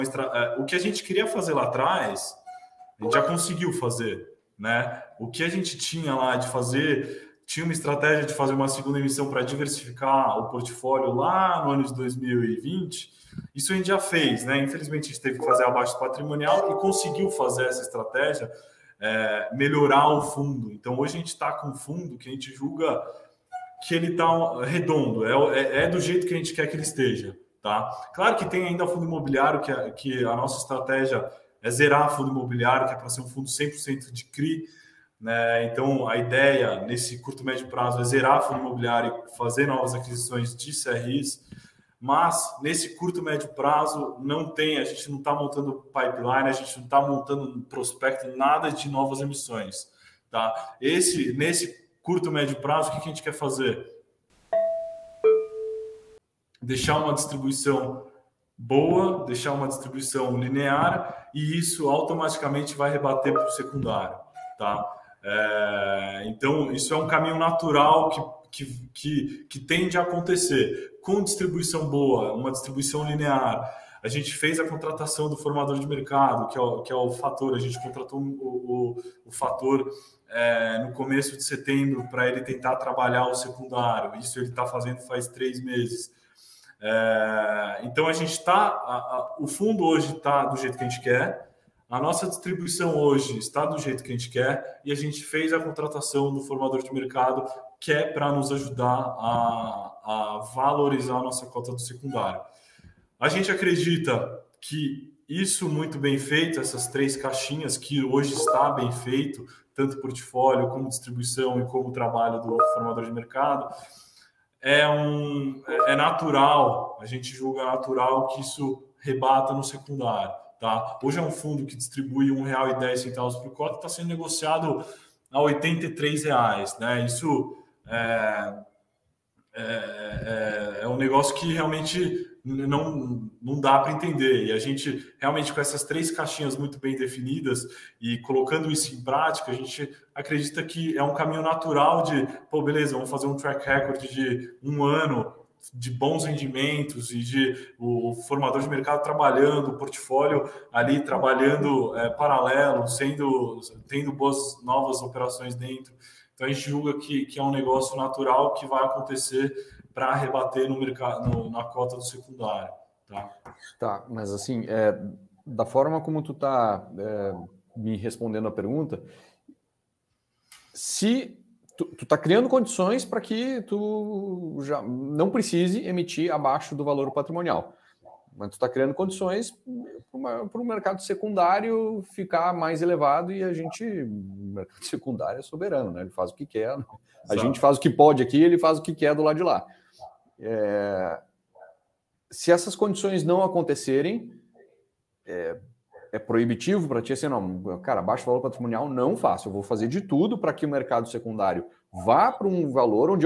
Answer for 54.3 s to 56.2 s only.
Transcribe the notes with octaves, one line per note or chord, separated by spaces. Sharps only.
E5
A4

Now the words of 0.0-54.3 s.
É, o que a gente queria fazer lá atrás, a gente já conseguiu fazer, né? O que a gente tinha lá de fazer, tinha uma estratégia de fazer uma segunda emissão para diversificar o portfólio lá no ano de 2020. Isso a gente já fez, né? Infelizmente a gente teve que fazer abaixo patrimonial e conseguiu fazer essa estratégia, é, melhorar o fundo. Então hoje a gente está com um fundo que a gente julga que ele está redondo, é, é, é, do jeito que a gente quer que ele esteja. Tá? Claro que tem ainda fundo imobiliário, que, que a nossa estratégia é zerar fundo imobiliário, que é para ser um fundo 100% de CRI. Né? Então, a ideia nesse curto médio prazo é zerar fundo imobiliário e fazer novas aquisições de CRIs. Mas nesse curto médio prazo não tem, a gente não está montando pipeline, a gente não está montando prospecto, nada de novas emissões. Tá? Esse, nesse curto médio prazo, o que a gente quer fazer?